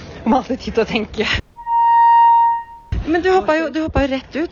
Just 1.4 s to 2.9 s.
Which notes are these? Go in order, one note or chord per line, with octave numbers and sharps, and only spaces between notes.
A#5